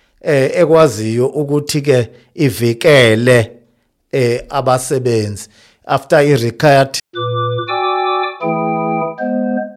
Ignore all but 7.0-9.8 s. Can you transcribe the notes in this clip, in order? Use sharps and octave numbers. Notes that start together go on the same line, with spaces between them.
A#2 B4 D6
F#4 D5 G5 G#5 D6 E6
E3 A3 E4 G#4 G5
G#3 B3 C5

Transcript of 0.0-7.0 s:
eh ekwaziyo ukuthi ke ivikele eh abasebenzi. After i retired